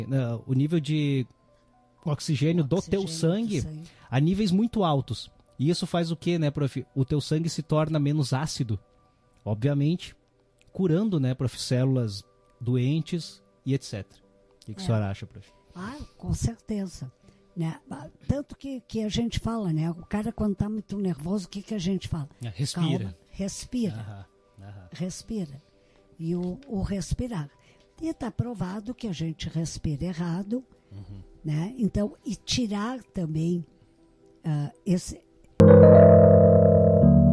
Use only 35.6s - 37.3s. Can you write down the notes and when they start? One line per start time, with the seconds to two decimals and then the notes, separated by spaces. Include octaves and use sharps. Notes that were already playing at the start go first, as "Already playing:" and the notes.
Already playing: G2 E3 G#3 A#4 C5
35.68 B4 C#5
35.83 D#5
35.94 D5 E5
37.02 D#2 D3 F#3 A#3